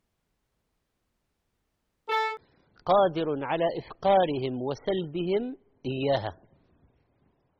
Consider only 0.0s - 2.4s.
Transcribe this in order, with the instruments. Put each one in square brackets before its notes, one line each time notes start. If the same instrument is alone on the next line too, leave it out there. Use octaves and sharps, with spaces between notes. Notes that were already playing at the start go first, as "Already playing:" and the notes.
[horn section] A4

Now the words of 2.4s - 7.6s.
قادر على إفقارهم وسلبهم إياها